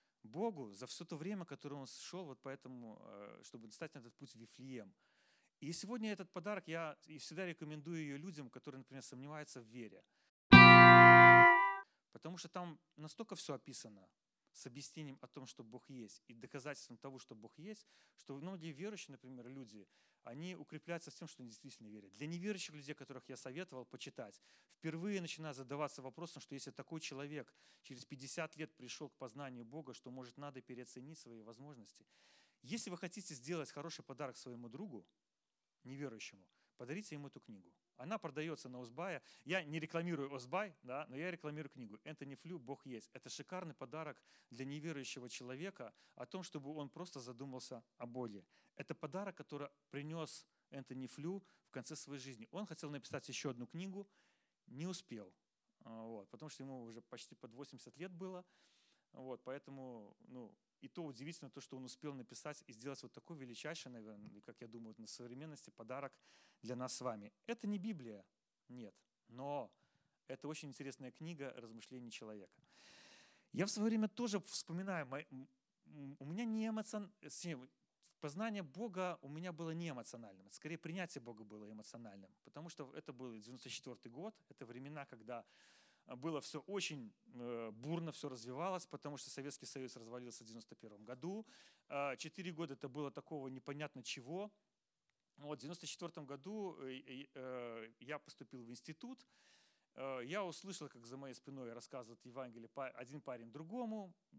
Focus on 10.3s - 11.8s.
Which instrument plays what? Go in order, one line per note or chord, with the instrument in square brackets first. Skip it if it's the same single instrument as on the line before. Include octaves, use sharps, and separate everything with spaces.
[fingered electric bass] B2 F#3 B3 [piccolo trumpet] F4 [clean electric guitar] G4 [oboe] B5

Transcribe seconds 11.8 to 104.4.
Потому что там настолько все описано с объяснением о том, что Бог есть, и доказательством того, что Бог есть, что многие верующие, например, люди, они укрепляются в тем, что они действительно верят. Для неверующих людей, которых я советовал почитать, впервые начинают задаваться вопросом, что если такой человек через 50 лет пришел к познанию Бога, что, может, надо переоценить свои возможности. Если вы хотите сделать хороший подарок своему другу, неверующему, подарите ему эту книгу. Она продается на Узбае. Я не рекламирую Узбай, да, но я рекламирую книгу «Энтони Флю. Бог есть». Это шикарный подарок для неверующего человека о том, чтобы он просто задумался о Боге. Это подарок, который принес Энтони Флю в конце своей жизни. Он хотел написать еще одну книгу, не успел, а, вот, потому что ему уже почти под 80 лет было. Вот, поэтому ну, и то удивительно то, что он успел написать и сделать вот такой величайший, наверное, как я думаю, на современности подарок для нас с вами. Это не Библия, нет, но это очень интересная книга размышлений человека. Я в свое время тоже вспоминаю, у меня не эмоционально, познание Бога у меня было не эмоциональным, скорее принятие Бога было эмоциональным, потому что это был 94 год, это времена, когда было все очень э, бурно, все развивалось, потому что Советский Союз развалился в 1991 году. А, четыре года это было такого непонятно чего. Вот, в 1994 году э, э, я поступил в институт. Я услышал, как за моей спиной рассказывает Евангелие один парень другому,